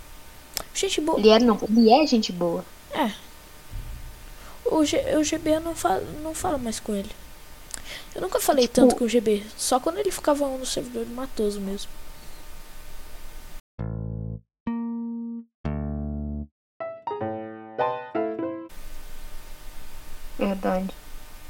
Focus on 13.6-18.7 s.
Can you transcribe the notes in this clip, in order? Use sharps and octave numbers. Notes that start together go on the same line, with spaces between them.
A1
A#3
D2
E5
G#4 A#5
A2
B4 D#5 G5 A5 C6
A3 E4 E5 F5
E4 C5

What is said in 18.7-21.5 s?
Verdade.